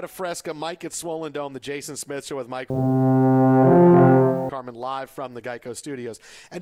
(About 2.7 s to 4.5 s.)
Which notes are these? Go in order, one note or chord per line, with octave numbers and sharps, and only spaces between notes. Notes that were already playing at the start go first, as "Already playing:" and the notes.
Already playing: C3
F3
C3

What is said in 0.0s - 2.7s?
a Fresca, Mike at Swollen Dome, the Jason Smith Show with Mike